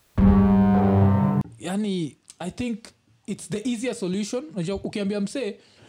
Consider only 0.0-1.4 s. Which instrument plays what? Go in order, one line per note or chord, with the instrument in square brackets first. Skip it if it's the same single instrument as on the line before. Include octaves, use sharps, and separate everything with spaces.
[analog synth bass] G#2 [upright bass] G3
[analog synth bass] G2
C3
D3